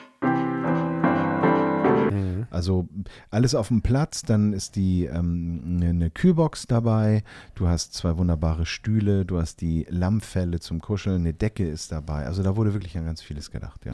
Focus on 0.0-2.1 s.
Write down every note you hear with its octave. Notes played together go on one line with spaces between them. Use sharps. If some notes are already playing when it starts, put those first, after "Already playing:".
C3 E3 C4 G4
E2 E3 C4
G1 G2 E3 C4
G2 E3 G3 C4 A4
E1 D2 C3 A3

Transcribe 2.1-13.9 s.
Mhm. Also alles auf dem Platz, dann ist die ähm, eine Kühlbox dabei, du hast zwei wunderbare Stühle, du hast die Lammfelle zum Kuscheln, eine Decke ist dabei. Also da wurde wirklich an ganz vieles gedacht. Ja.